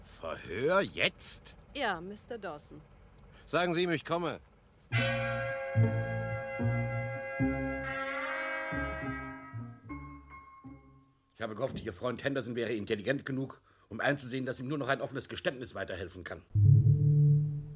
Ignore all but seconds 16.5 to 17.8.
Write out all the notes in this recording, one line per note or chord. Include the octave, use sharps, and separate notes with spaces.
G#2
C#3
A2
D3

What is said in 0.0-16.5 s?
Verhör jetzt? Ja, Mr. Dawson. Sagen Sie ihm, ich komme. Habe gehofft, Ihr Freund Henderson wäre intelligent genug, um einzusehen, dass ihm nur noch ein offenes Geständnis weiterhelfen kann.